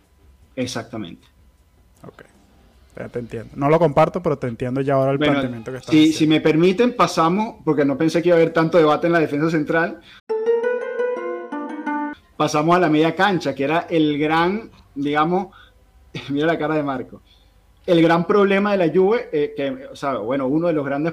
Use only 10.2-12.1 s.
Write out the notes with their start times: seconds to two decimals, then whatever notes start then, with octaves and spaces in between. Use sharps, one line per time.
10.29 A4
10.46 A#4
10.63 B4
10.81 C5
10.99 B4
11.16 F4
11.52 D4
11.69 D#4
11.86 D4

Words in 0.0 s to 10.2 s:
Exactamente. Ok. Ya te entiendo. No lo comparto, pero te entiendo ya ahora el Bueno, planteamiento que estás si, haciendo. si me permiten, pasamos, porque no pensé que iba a haber tanto debate en la defensa central,